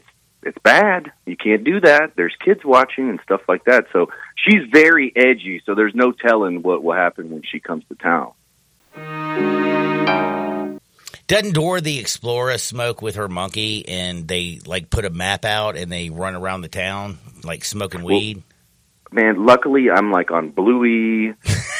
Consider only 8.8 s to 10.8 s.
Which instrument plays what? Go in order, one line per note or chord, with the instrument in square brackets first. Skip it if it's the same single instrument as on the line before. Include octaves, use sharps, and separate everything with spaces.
[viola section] D#3 D#4
[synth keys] G#3 D4 F#4
[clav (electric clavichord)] F#2 G3 G5